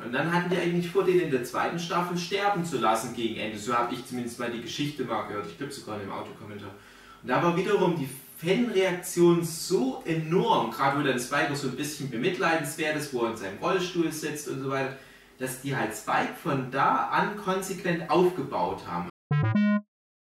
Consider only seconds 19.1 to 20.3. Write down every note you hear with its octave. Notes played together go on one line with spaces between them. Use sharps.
D3
A2
G#3